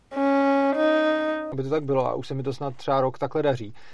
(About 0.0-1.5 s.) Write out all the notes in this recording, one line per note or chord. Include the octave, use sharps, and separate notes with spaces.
C#4
D#4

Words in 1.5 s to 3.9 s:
aby to tak bylo a už se mi to snad třeba rok takhle daří,